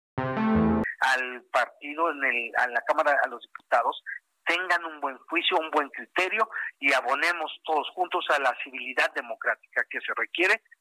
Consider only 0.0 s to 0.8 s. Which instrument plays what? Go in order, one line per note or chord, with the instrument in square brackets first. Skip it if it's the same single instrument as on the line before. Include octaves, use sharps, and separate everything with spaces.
[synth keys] C3
A3
E2